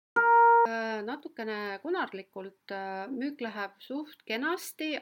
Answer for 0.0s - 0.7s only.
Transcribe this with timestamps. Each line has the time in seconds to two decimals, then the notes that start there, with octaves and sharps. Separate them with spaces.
0.16 A#4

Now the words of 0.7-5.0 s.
äh, natukene konarlikult, äh, müük läheb suht kenasti,